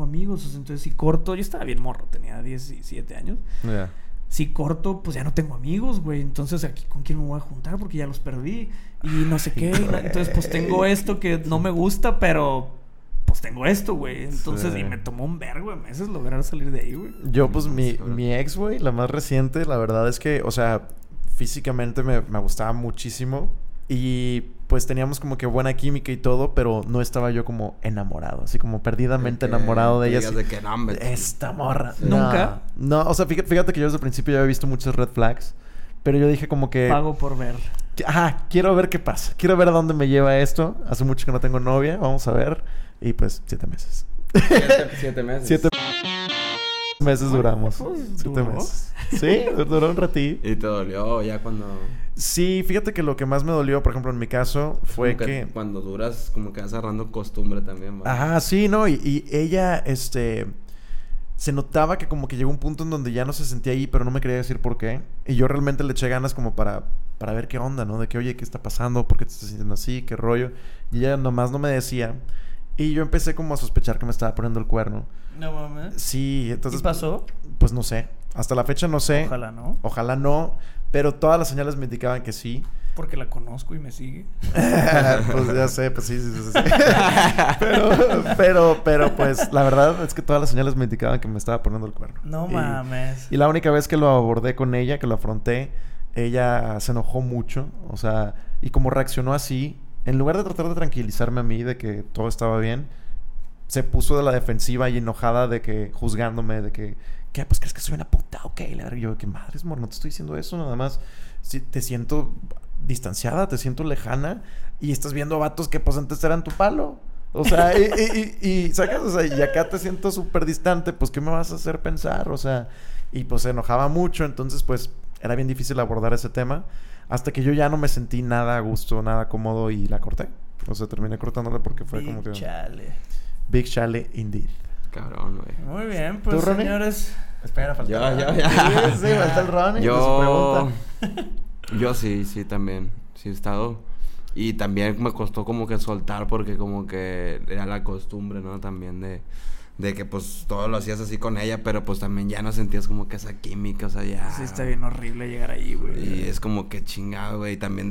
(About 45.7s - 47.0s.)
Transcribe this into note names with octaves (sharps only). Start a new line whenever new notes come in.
C3 C#4
F4
F#3
D4 F4
A#4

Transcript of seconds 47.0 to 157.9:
meses duramos. pues, Siete meses. Sí, duró un ratito. Y te dolió ya cuando... Sí, fíjate que lo que más me dolió, por ejemplo, en mi caso, fue que... Cuando duras, como que vas agarrando costumbre también, ¿va? Ajá, sí, no, y, y ella, este... Se notaba que como que llegó un punto en donde ya no se sentía ahí, pero no me quería decir por qué. Y yo realmente le eché ganas como para, para ver qué onda, ¿no? De que, oye, ¿qué está pasando? ¿Por qué te estás sintiendo así? ¿Qué rollo? Y ella nomás no me decía. Y yo empecé como a sospechar que me estaba poniendo el cuerno. No mames. Sí, entonces... ¿Y pasó? Pues no sé. Hasta la fecha no sé. Ojalá no. Ojalá no. Pero todas las señales me indicaban que sí. Porque la conozco y me sigue. pues ya sé, pues sí, sí, sí. sí. pero, pero, pero, pues la verdad es que todas las señales me indicaban que me estaba poniendo el cuerno. No Y- mames. Y la única vez que lo abordé con ella, que lo afronté, ella se enojó mucho. O sea, y como reaccionó así, en lugar de tratar de tranquilizarme a mí de que todo estaba bien, se puso de la defensiva y enojada de que, juzgándome, de que, ¿qué? Pues crees que soy una puta, ok. Verdad, yo, que madres, amor, no te estoy diciendo eso, nada más. Si te siento distanciada, te siento lejana y estás viendo vatos que pues antes eran tu palo. O sea, y, y, y, y, sacas, o sea, y acá te siento súper distante, pues ¿qué me vas a hacer pensar? O sea, y pues se enojaba mucho, entonces pues era bien difícil abordar ese tema, hasta que yo ya no me sentí nada a gusto, nada cómodo y la corté. O sea, terminé cortándola porque fue como que... Chale. Big Chale indeed. Cabrón, güey. Muy bien, pues señores. Espera, falta Ya, el ya, Ronnie. ya. Sí, sí, falta el Ronnie. Yo... pregunta. Yo sí, sí, también. Sí he estado. Y también me costó como que soltar porque como que era la costumbre, ¿no? También de... De que pues todo lo hacías así con ella, pero pues también ya no sentías como que esa química, o sea, ya... Sí, está bien horrible llegar ahí, güey. Y es como que chingado, güey. También